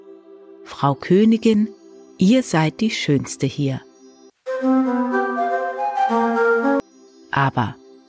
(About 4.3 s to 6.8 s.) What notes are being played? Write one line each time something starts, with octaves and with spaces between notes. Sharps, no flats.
C5
C4
B3
G4
F5
C5
G#5
G5
A#3
A#4
C#4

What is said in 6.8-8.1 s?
Aber